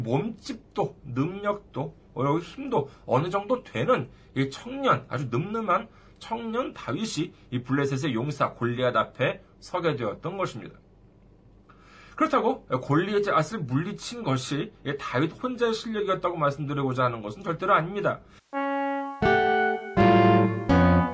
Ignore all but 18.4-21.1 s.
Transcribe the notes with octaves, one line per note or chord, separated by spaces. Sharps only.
C#4
A3 G4 F#5
A2 F#3 G3 F4
F2 B3 C#4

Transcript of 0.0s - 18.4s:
몸집도 능력도 힘도 어느 정도 되는 이 청년 아주 늠름한 청년 다윗이 이 블레셋의 용사 골리앗 앞에 서게 되었던 것입니다. 그렇다고 골리앗을 물리친 것이 다윗 혼자의 실력이었다고 말씀드리고자 하는 것은 절대로 아닙니다.